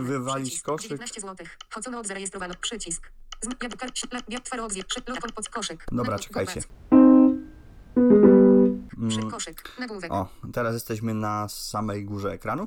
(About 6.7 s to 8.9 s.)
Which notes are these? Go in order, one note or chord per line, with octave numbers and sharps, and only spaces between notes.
C4 D#4
B3
G#3
G3 B3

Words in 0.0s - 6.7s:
Wy- wywalić przycisk. koszyk. 19 zł. Chocono od zarejestrowano. Przycisk. Dobra, czekajcie.